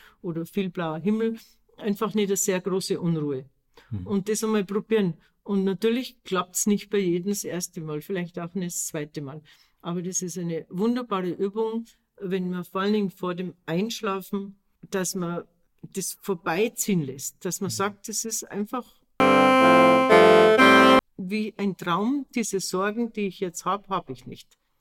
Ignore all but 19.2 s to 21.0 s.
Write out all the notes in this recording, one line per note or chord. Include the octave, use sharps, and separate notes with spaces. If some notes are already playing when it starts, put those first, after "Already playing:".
Already playing: G2 D3 G3 C4
A2 F3
G2 F3 A3
A2 G3 C4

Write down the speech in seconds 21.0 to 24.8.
wie ein Traum, diese Sorgen, die ich jetzt habe, habe ich nicht.